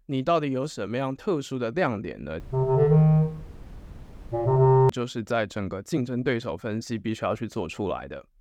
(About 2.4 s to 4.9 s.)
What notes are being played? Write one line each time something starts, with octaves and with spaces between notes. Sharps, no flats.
C3
C3
D3
D#3
A#2
C3
C3